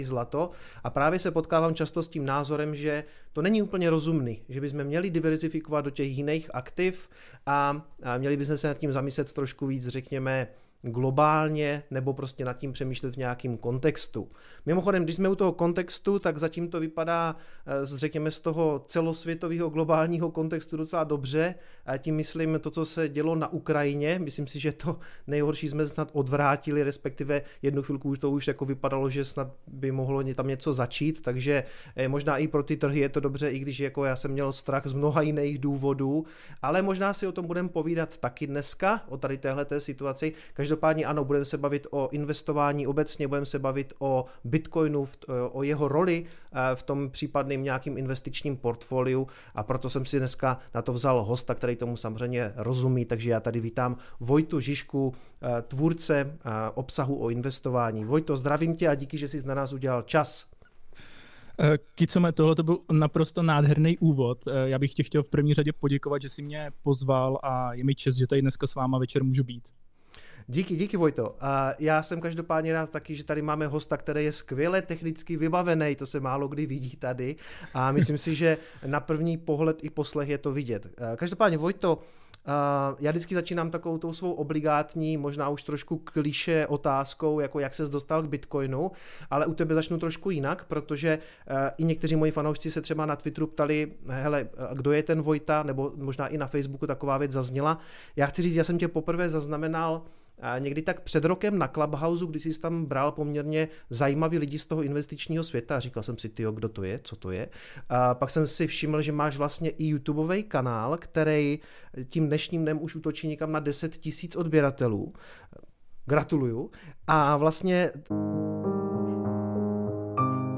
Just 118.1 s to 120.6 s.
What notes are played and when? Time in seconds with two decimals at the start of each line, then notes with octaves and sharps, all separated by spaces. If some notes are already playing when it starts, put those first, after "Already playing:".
Already playing: G#2 D#3
118.33 D#3
118.64 G3
118.94 G#2
119.25 G#2
119.55 G#3
119.87 G#2
120.17 C3 D6